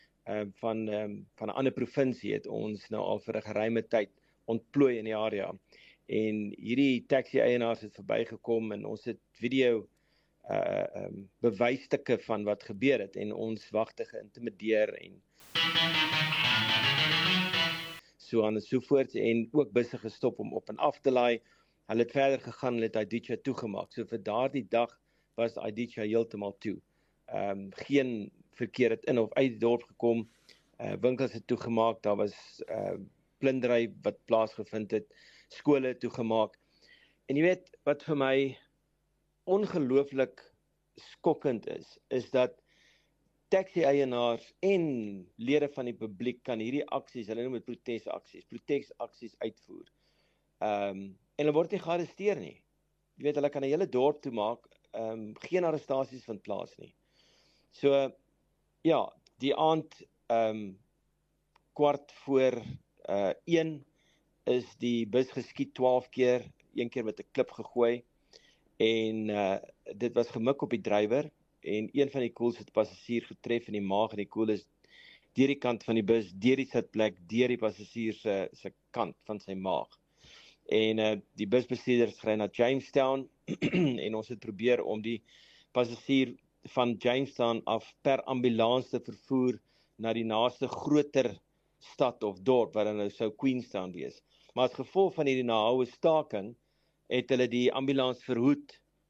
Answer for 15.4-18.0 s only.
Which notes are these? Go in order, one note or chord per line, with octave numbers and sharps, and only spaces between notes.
E3
E3
D#3
D#3
B2
A2
A2
C#3
D#3
E3
F#3
E3